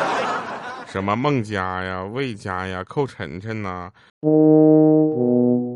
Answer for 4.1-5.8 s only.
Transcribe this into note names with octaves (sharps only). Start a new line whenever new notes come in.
D#3
B2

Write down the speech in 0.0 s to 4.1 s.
什么孟佳呀、魏佳呀、寇晨晨呐，